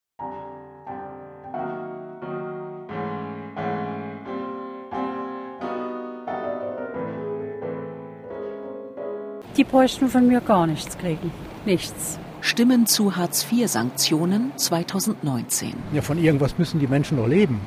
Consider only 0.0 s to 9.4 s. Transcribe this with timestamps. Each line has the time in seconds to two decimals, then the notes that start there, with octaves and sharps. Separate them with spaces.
0.19 F2 D3 G3 G#5 A#5
0.87 F2 D3 G3 G5 A5
1.44 G5
1.54 D#3 F#3 A#3 D#4 F#4 E5 F#5
2.22 D#3 F#3 A#3 D#4 F#4
2.89 G#2 E3 A3 C#4
3.56 G#2 E3 A3 C#4 E5 F#5
4.25 A#2 G3 C4
4.91 A#2 G3 C4 F#5 G#5
5.60 G3 B3 D#4 F#4 A4 F5 G5
6.27 G3 B3 D#4 F#4 A4 E5 F#5
6.44 D5 E5
6.60 C5 D5
6.78 A#4 C5
6.94 A2 E3 A3 C4 A4 B4
7.17 G#4
7.39 A4
7.62 A2 E3 A3 C4 A4 B4
8.24 B4
8.30 G#3 C#4 E4 A#4 C5
8.63 A#4 C5
8.97 G#3 C#4 E4 B4 C#5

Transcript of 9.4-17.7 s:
die bräuchten von mir gar nichts kriegen. Nichts. Stimmen zu Hartz-IV-Sanktionen 2019. Ja, von irgendwas müssen die Menschen noch leben.